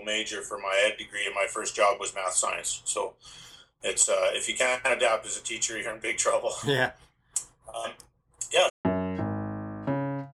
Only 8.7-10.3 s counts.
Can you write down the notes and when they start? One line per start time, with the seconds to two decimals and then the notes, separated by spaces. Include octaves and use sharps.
8.85 F#2
9.18 G#1
9.87 C#3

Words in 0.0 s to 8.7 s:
major for my ed degree, and my first job was math science. So it's uh, if you can't adapt as a teacher, you're in big trouble. Yeah. Um, yeah.